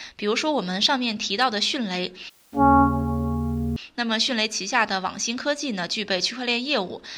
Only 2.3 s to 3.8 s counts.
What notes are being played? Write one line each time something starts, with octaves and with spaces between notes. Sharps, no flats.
D#2 C#3 A#3 C#4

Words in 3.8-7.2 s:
那么迅雷旗下的网新科技呢具备区块链业务，